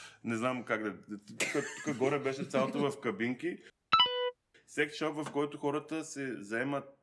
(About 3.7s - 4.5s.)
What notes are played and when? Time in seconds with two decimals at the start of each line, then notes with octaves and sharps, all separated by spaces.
3.93 E6
4.00 B5
4.06 B4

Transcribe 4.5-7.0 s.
Секс шоп, в който хората се заемат,